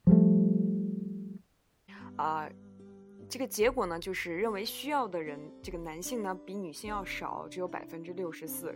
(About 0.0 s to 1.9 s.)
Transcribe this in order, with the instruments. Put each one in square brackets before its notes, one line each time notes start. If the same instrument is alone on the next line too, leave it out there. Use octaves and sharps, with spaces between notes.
[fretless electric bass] F3 G3 A3